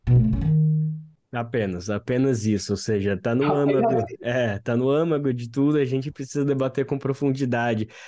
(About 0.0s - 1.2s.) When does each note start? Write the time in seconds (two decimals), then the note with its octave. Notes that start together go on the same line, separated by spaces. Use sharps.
0.07 B2
0.15 A3
0.24 C#3
0.33 C#4
0.41 D#3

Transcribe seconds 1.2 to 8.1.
Apenas, apenas isso, ou seja, tá no âmago, é, tá no âmago de tudo, a gente precisa debater com profundidade.